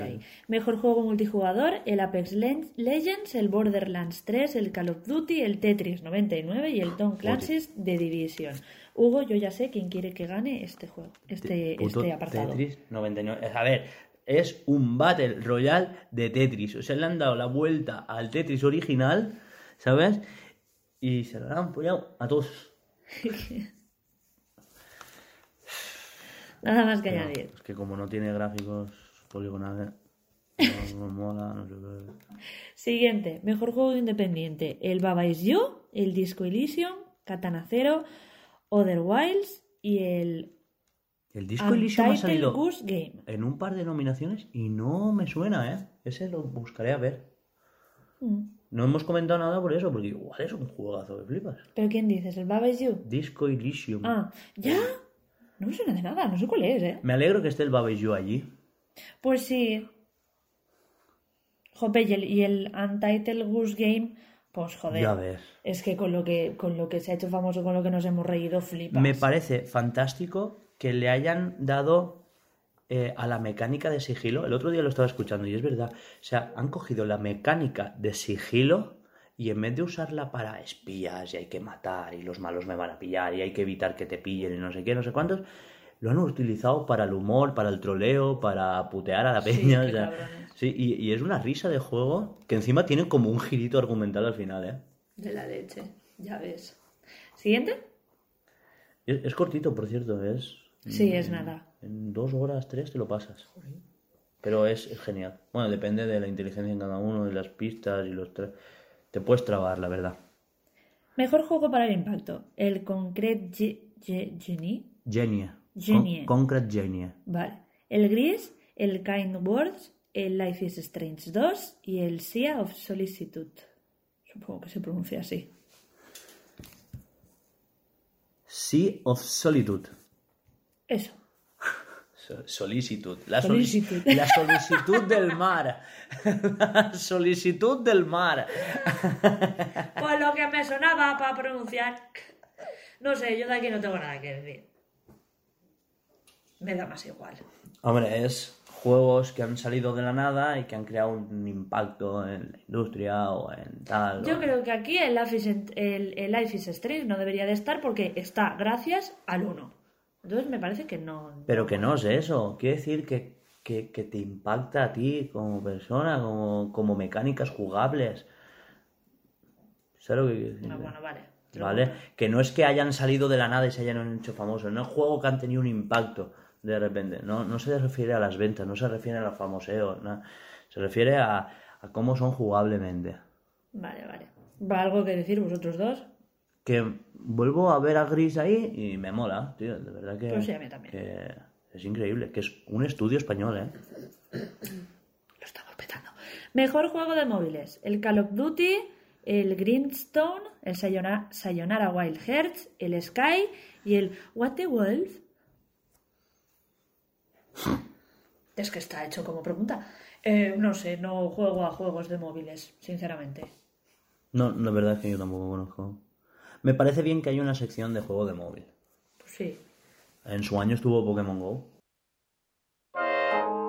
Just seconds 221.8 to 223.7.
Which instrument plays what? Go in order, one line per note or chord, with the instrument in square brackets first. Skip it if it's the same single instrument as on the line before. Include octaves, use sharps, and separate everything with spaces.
[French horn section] E2 C#5 [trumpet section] C5 D#5 F5
[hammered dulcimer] G#3 D#4 A4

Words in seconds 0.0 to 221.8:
ahí. Mejor juego multijugador, el Apex Legends, el Borderlands 3, el Call of Duty, el Tetris 99 y el Tom Clancy's The Division. Hugo, yo ya sé quién quiere que gane este juego, este, Puto este apartado. Tetris 99. A ver, es un Battle Royale de Tetris. O sea, le han dado la vuelta al Tetris original, ¿sabes? Y se lo han apoyado a todos. Nada más que Pero añadir. Es que como no tiene gráficos poligonales, no me mola, no sé qué. Siguiente, mejor juego independiente, el Baba Is You, el Disco Elysium, Katana Zero, Other Wilds y el El disco Elysium ha salido Goose Game. en un par de nominaciones y no me suena, ¿eh? Ese lo buscaré a ver. Mm. No hemos comentado nada por eso, porque igual es un juegazo de flipas. ¿Pero quién dices? ¿El Baba Is You? Disco Elysium. Ah, ¿ya? No me suena de nada, no sé cuál es, ¿eh? Me alegro que esté el Baba Is You allí. Pues sí. Jope, y el, y el Untitled Goose Game, pues joder. Ya ves. Es que con lo que con lo que se ha hecho famoso, con lo que nos hemos reído, flipas. Me parece fantástico que le hayan dado eh, a la mecánica de sigilo. El otro día lo estaba escuchando y es verdad. O sea, han cogido la mecánica de sigilo y en vez de usarla para espías y hay que matar y los malos me van a pillar y hay que evitar que te pillen y no sé qué, no sé cuántos, lo han utilizado para el humor, para el troleo, para putear a la Sí, peña. qué o sea, cabrones. sí, y, y es una risa de juego que encima tiene como un girito argumental al final, ¿eh? De la leche, ya ves. ¿Siguiente? Es, es cortito, por cierto, es... Sí, es nada. En dos horas, tres te lo pasas. Pero es, es genial. Bueno, depende de la inteligencia en cada uno, de las pistas y los tres. Te puedes trabar, la verdad. Mejor juego para el impacto. El Concrete Ge- Ge- Genie. Genie. Genie. Con- Concrete Genie. Vale. El Gris, el Kind Words, el Life is Strange 2 y el Sea of Solicitude. Supongo que se pronuncia así. Sea of Solitude. Eso. So- Solicitud. La, Solicitud. solici- la solicitud del mar. La solicitud del mar. Pues lo que me sonaba para pronunciar. No sé, yo de aquí no tengo nada que decir. Me da más igual. Hombre, es juegos que han salido de la nada y que han creado un impacto en la industria o en tal. Yo o- creo que aquí el Life is, el, el Life is Strange no debería de estar porque está gracias al 1. Entonces me parece que no. Pero que no es eso. Quiere decir que, que, que te impacta a ti como persona, como, como mecánicas jugables. ¿Sabes lo que quiero decir? No, bueno, vale. ¿Vale? Que no es que hayan salido de la nada y se hayan hecho famosos. No es juego que han tenido un impacto de repente. No, no se refiere a las ventas, no se refiere a los famoseo. no. Se refiere a, a cómo son jugablemente. Vale, vale. ¿Va algo que decir vosotros dos? Que vuelvo a ver a Gris ahí y me mola, tío. De verdad que, Pues sí, a mí también. que es increíble. Que es un estudio español, ¿eh? Lo estamos petando. Mejor juego de móviles. El Call of Duty, el Greenstone, el Sayonara, Sayonara Wild Hearts, el Sky y el What the Wolf. Es que está hecho como pregunta. Eh, no sé, no juego a juegos de móviles, sinceramente. No, la verdad es que yo tampoco conozco. Me parece bien que haya una sección de juego de móvil. Pues sí. En su año estuvo Pokémon Go